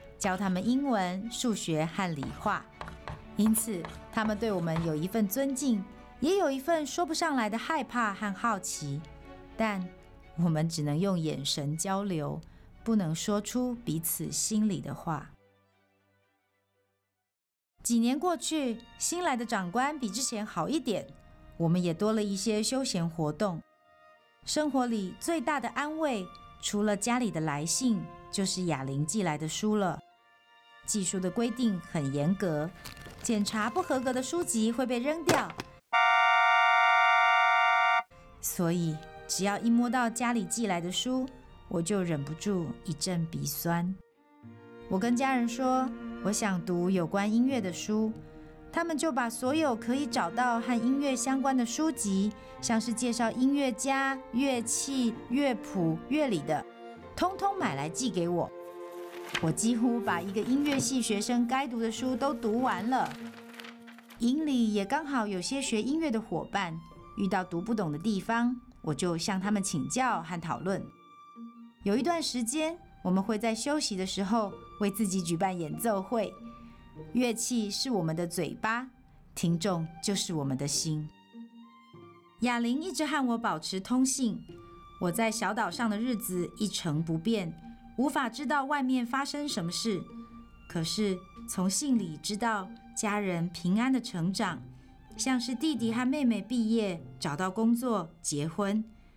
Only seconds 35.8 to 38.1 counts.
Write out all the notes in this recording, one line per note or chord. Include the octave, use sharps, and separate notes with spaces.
F5 F#5 A#5 D6